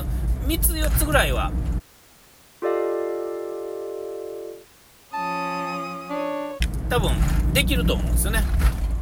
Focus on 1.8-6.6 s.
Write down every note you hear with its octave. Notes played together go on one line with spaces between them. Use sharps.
F4 G4 A4 D5 D#5 F5
F3 C#4 A5 D#6
D4 C#5